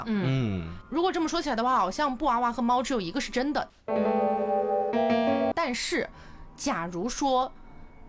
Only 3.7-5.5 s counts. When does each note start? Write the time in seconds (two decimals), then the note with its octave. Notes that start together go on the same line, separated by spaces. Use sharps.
3.88 A3 G#4 B4 D5 G5
3.96 G#3
4.05 A3
4.92 A#3 B4 E5 G5
5.10 A#3
5.27 C#4